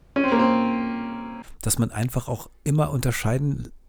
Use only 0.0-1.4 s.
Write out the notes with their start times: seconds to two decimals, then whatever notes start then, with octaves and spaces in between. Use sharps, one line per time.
0.16 C#4
0.24 C4
0.32 A#3
0.39 C4